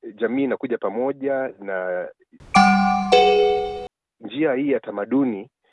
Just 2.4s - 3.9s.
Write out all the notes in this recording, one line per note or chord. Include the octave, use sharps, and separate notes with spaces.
G3 F#5 G5 D6 D7
G#4 B4 F#5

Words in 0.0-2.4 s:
jamii inakuja pamoja na